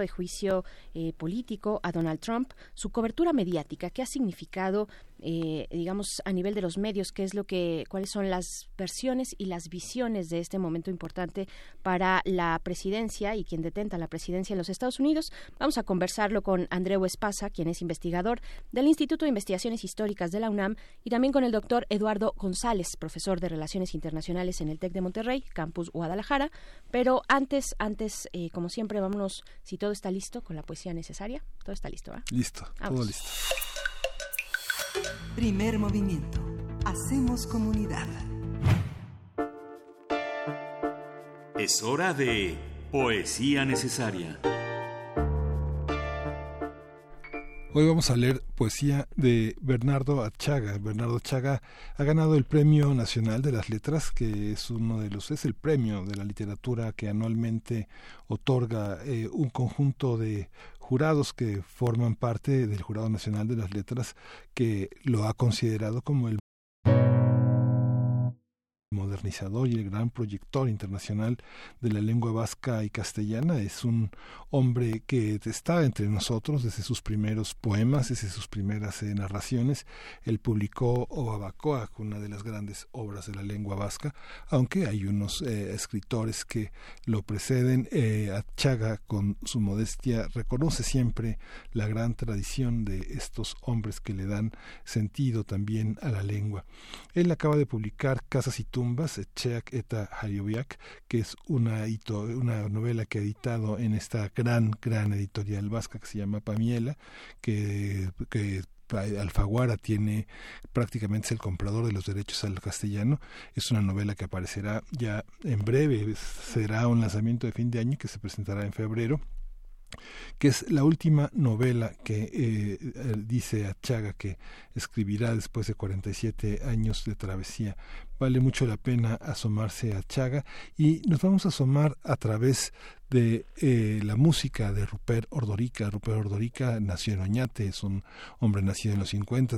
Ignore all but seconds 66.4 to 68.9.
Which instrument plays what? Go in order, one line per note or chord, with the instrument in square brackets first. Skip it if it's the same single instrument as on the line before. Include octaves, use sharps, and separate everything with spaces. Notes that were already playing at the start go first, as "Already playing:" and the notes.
[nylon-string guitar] G#2 B2 D#4 C#5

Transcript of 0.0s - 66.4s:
de juicio eh, político a Donald Trump, su cobertura mediática, qué ha significado eh, digamos, a nivel de los medios, qué es lo que, cuáles son las versiones y las visiones de este momento importante para la presidencia y quien detenta la presidencia en los Estados Unidos. Vamos a conversarlo con Andreu Espasa, quien es investigador del Instituto de Investigaciones Históricas de la UNAM, y también con el doctor Eduardo González, profesor de Relaciones Internacionales en el TEC de Monterrey, Campus Guadalajara. Pero antes, antes, eh, como siempre, vámonos, si todo está listo, con la poesía necesaria. Todo está listo. Listo, todo listo. Primer movimiento. Hacemos comunidad. Es hora de poesía necesaria. Hoy vamos a leer poesía de Bernardo Achaga. Bernardo Achaga ha ganado el Premio Nacional de las Letras, que es uno de los es el premio de la literatura que anualmente otorga eh, un conjunto de jurados que forman parte del Jurado Nacional de las Letras, que lo ha considerado como el